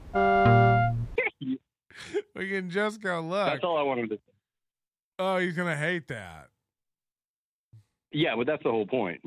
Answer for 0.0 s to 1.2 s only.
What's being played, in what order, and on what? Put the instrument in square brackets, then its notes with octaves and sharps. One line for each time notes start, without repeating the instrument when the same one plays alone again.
[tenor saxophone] G3 [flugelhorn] F5
[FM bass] A#2